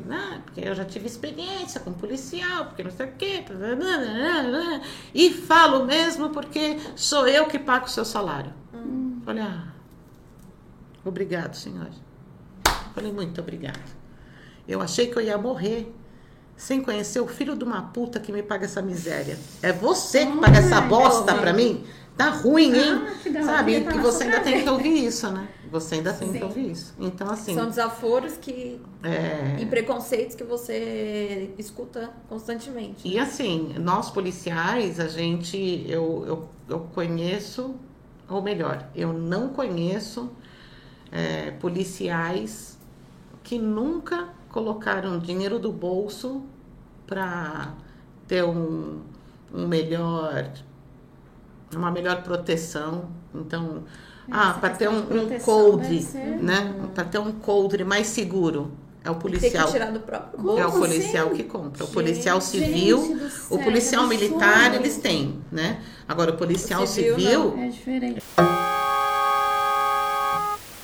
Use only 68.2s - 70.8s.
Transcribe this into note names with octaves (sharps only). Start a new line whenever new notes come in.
F3 G#4 C#5 D#5 G5 C#6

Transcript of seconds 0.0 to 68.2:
Né? Porque eu já tive experiência com policial, porque não sei o quê. E falo mesmo porque sou eu que pago o seu salário. Falei, ah, obrigado, senhor. Falei, muito obrigado. Eu achei que eu ia morrer sem conhecer o filho de uma puta que me paga essa miséria. É você que paga essa bosta pra mim? Tá ruim, hein? Ah, que Sabe? tá E na você ainda tem que ouvir isso, né? Você ainda tem que Sim. ouvir isso. Então, assim, São desaforos que. é... E preconceitos que você escuta constantemente. E assim, nós policiais, a gente, eu, eu, eu conheço, ou melhor, eu não conheço é, policiais que nunca colocaram dinheiro do bolso para ter um, um melhor, uma melhor proteção. Então, ah, Essa para ter um, um coldre, né? Para ter um coldre mais seguro, é o Tem policial. que tirar do próprio bolso. É o policial que compra. O Gente, policial Gente civil, do o céu, policial militar, absurdo. eles têm, né? Agora, o policial O civil, civil, É diferente.